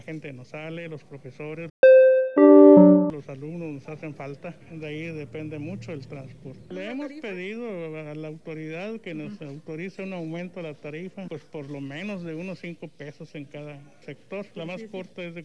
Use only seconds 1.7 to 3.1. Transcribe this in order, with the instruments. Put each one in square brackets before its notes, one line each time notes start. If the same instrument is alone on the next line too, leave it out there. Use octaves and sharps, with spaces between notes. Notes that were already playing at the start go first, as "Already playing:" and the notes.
[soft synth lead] C5
[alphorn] D4 [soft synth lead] G4
[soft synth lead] F#3